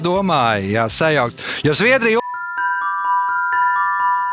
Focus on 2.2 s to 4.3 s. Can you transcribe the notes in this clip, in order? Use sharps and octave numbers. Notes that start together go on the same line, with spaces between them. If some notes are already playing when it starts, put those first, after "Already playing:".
Already playing: B5 A6
F6
B5 G6
D6
B5
F6
B5 A6
D6
B5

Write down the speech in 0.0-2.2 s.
domāju, jā, sajaukt. Jo Zviedrija,